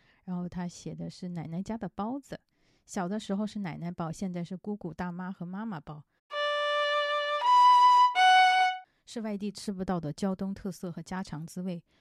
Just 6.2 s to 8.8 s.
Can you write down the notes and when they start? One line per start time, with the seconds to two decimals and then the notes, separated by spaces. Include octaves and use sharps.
6.32 D5
7.43 B5
8.16 F#5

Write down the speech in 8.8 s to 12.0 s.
是外地吃不到的胶东特色和家常滋味，